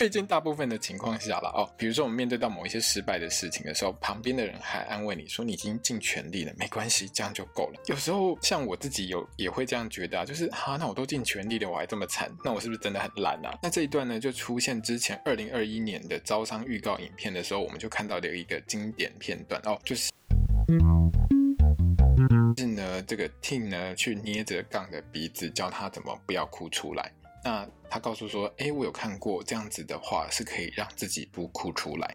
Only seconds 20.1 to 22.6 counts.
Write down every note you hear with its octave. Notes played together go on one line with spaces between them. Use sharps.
E1
G#1
E3
E2
D#1
C#4
D2
F2
C2
C3
A#2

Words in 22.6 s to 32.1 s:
是呢，这个 Tim 呢去捏着杠的鼻子，教他怎么不要哭出来。那他告诉说：“诶，我有看过这样子的话，是可以让自己不哭出来。